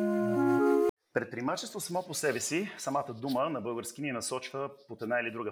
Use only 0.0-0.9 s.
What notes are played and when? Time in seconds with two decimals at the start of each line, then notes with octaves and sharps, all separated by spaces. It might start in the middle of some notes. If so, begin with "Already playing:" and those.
Already playing: G#3 F4
0.15 A#2
0.36 C#4
0.58 G#4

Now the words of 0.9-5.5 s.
Предприемачество само по себе си, самата дума на български ни насочва под една или друга